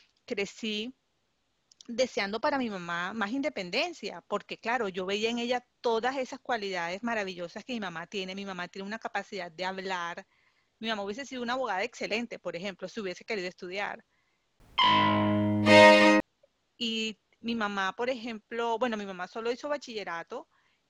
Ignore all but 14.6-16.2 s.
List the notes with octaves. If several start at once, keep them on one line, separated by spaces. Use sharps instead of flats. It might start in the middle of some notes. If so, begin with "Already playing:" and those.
G#2 B5 C6
G#3 D#4 C5 D#5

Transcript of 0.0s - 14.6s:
crecí deseando para mi mamá más independencia, porque claro, yo veía en ella todas esas cualidades maravillosas que mi mamá tiene. Mi mamá tiene una capacidad de hablar. Mi mamá hubiese sido una abogada excelente, por ejemplo, si hubiese querido estudiar.